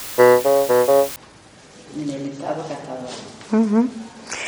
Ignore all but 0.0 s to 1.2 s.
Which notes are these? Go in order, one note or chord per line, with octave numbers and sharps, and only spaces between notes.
B2
C#3
B2
C#3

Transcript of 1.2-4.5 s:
en el estado que ha estado. Ujú.